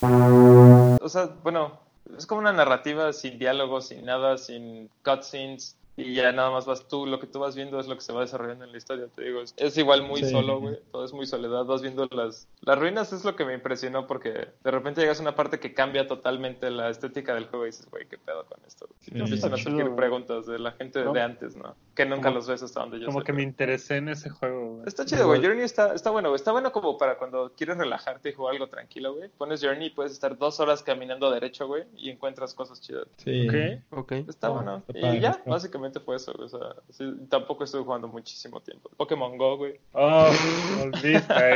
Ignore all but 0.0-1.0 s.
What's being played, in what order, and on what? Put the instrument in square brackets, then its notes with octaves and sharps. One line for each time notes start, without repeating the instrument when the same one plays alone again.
[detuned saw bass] B2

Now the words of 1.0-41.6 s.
O sea, bueno, es como una narrativa sin diálogos, sin nada, sin cutscenes. Y ya nada más vas tú, lo que tú vas viendo es lo que se va desarrollando en la historia, te digo. Es, igual muy Sí. solo, güey. Todo es muy soledad. Vas viendo las... Las ruinas es lo que me impresionó porque de repente llegas a una parte que cambia totalmente la estética del juego y dices, güey, ¿qué pedo con esto? Y te Sí. empiezan a surgir preguntas de la gente ¿No? de antes, ¿no? Que nunca Como- los ves hasta donde yo Como sé, que me interesé en ese juego. Está chido, güey. Journey está, está bueno, güey. Está bueno como para cuando quieres relajarte y jugar algo tranquilo, güey. Pones Journey y puedes estar dos horas caminando derecho, güey, y encuentras cosas chidas. Sí. Ok. Ok. Está bueno. está y padre, ya, está. básicamente fue eso, güey. O sea, sí, tampoco estuve jugando muchísimo tiempo. Pokémon Go, güey. Oh, olvida